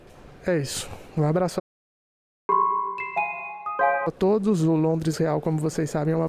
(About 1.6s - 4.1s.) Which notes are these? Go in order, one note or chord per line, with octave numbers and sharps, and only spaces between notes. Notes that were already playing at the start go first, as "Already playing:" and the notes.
G4 B5 C6
C7 E7
F5 G#5 D#7
D#6
C#5 F5 G#5 C6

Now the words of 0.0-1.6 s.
É isso. Um abraço